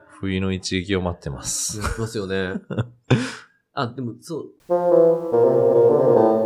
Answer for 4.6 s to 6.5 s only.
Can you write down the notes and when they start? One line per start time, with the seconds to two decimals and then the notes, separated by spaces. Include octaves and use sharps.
4.70 F3
4.91 E3
5.32 A#2
5.44 C3
5.55 A#2
5.69 C3
5.74 A#2
5.90 D3
5.98 C3
6.08 A#2
6.16 A2